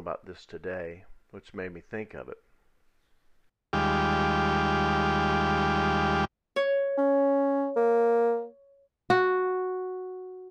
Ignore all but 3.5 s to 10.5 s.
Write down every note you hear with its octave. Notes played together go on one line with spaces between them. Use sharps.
D#2 G3 G#3 F4 G4 D6
C#5
C#4
A#3
F#4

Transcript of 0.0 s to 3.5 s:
about this today, which made me think of it.